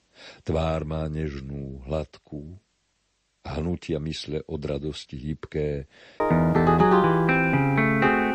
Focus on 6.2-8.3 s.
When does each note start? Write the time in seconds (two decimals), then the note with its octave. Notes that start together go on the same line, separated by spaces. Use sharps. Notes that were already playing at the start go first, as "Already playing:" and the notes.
Already playing: D#4 F4 G#4 A#4
6.31 E2
6.55 E2 G4 A4
6.67 F#4 G#4
6.79 F#3 F#4 G#4
6.91 F4 G4
7.04 E3
7.29 C4
7.53 C#3
7.78 A3
8.02 C4 F#4 G#4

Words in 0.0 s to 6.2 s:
Tvár má nežnú, hladkú hnutia mysle od radosti hybké,